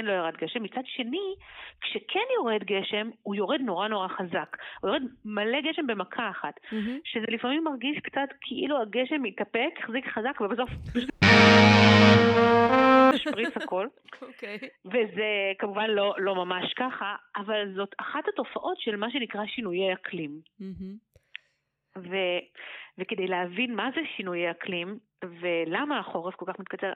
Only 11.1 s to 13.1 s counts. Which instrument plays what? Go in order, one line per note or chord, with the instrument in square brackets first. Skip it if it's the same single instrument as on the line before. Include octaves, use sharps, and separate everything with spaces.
[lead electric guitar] G2
[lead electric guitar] G#2 [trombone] A#3
[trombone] A#3
A#3
A#3
C4